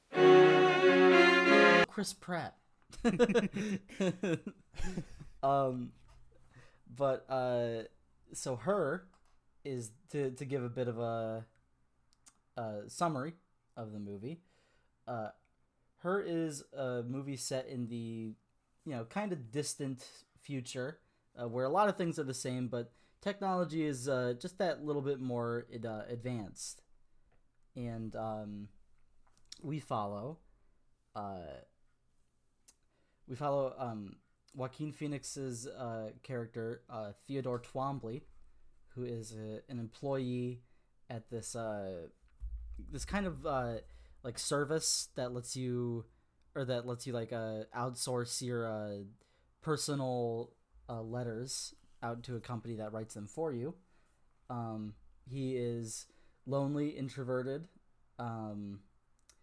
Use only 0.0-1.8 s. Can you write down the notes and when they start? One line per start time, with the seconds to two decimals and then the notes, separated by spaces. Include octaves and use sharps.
0.15 D#3 F#3 C#4 F#4
0.81 C#4
0.86 F#3
1.14 F4
1.46 F3 G#3 C#4 F4